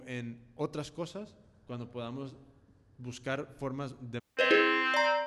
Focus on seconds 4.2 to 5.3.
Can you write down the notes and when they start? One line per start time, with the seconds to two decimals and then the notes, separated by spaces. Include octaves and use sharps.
4.39 C4 B4 C5 D#5
4.51 E4 G#4 C5
4.94 D5 A#5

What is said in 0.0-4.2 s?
en otras cosas cuando podamos buscar formas de